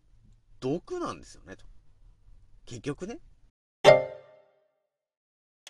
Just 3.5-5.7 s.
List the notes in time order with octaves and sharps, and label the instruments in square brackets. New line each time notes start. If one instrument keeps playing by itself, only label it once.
[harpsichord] G4 A4 C5 D5 D#5 F5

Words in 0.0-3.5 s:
毒なんですよね、と。結局ね。